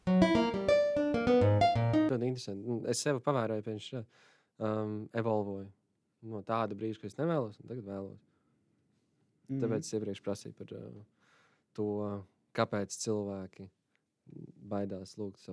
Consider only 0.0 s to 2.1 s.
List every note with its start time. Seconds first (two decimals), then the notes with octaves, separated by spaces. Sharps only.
0.07 F#3
0.22 E4
0.35 A#3
0.54 G3
0.69 D5
0.97 D4
1.14 A#3
1.27 B3
1.41 G#2
1.61 F5
1.75 A#2
1.93 D#4